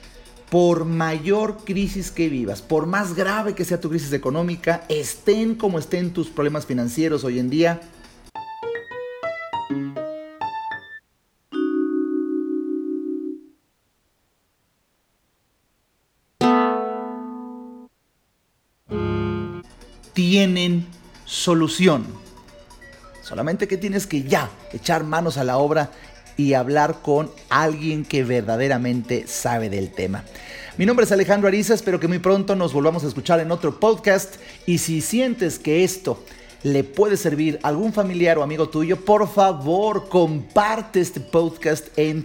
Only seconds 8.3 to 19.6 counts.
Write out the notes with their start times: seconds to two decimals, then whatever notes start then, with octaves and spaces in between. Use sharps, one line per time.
8.35 A5
8.63 A#4
8.75 A#6
8.91 B4
9.23 E5
9.53 A#5
9.70 C#3
9.96 D#4
10.41 A5
10.71 A6
11.52 C#4 D#4 F#4
16.41 A3 B3
18.91 D2 G#2 F3 G#3